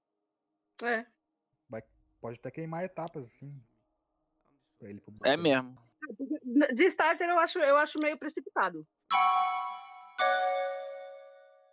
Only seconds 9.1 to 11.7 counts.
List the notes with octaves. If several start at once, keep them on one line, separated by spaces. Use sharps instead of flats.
F#5 G5 B5 C#6 E6
C#5 D#5 F#5 D6 F#6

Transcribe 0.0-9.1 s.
É. Pode até queimar etapas, assim. Pra ele pro É mesmo. De starter, eu acho, eu acho meio precipitado.